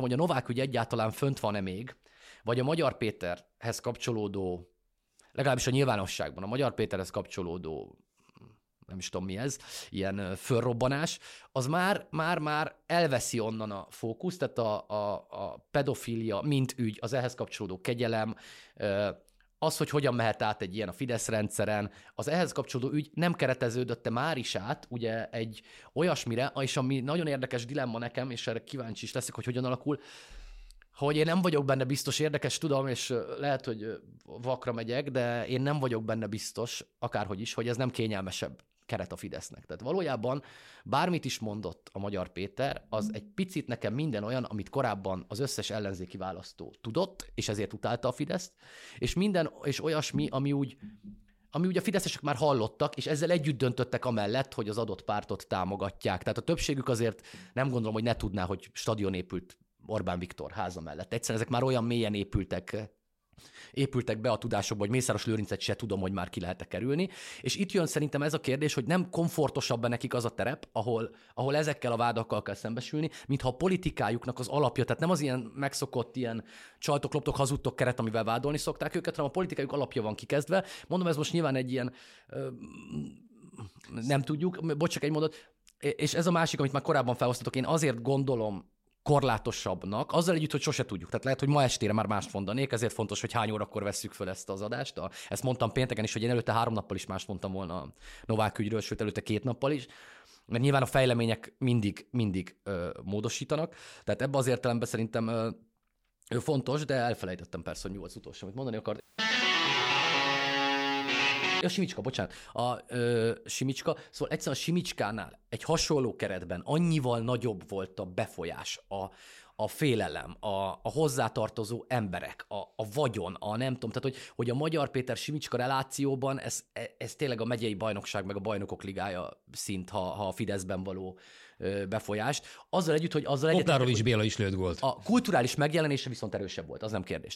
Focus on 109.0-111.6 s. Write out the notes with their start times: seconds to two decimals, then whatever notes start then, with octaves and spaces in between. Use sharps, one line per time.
109.19 A3
109.31 B3
109.42 F#3
109.54 E3
109.65 C#3
109.77 B2
109.89 C#3
110.02 E3
110.14 C#3
111.08 B2
111.19 C#3
111.44 F#3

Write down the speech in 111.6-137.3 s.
Ja, Simicska, bocsánat. A ö, Simicska, szóval egyszerűen a Simicskánál egy hasonló keretben annyival nagyobb volt a befolyás, a, a félelem, a, a hozzátartozó emberek, a, a vagyon, a nem tudom, tehát hogy, hogy a Magyar Péter Simicska relációban ez, ez tényleg a megyei bajnokság, meg a bajnokok ligája szint, ha, ha a Fideszben való befolyást. Azzal együtt, hogy azzal együtt... is Béla is lőtt gólt. A kulturális megjelenése viszont erősebb volt, az nem kérdés.